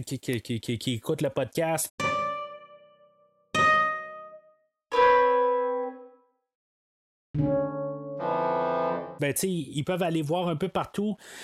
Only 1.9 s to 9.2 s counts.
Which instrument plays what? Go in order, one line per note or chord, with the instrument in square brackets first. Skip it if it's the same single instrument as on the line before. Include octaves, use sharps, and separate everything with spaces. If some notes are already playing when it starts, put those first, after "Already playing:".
[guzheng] D5
D#5
[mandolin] C4 E4 B4 C#5
[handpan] D3 C#4
[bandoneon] F2 E3 F3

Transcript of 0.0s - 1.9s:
qui, écoutent le podcast.